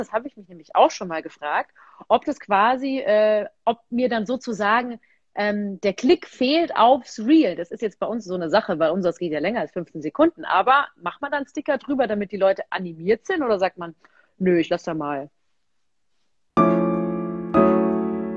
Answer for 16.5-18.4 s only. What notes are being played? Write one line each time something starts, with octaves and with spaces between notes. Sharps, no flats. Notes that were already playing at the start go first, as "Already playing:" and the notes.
F3 A3 C#4 E4 D6
F#3 A3 C#4 E4 D#6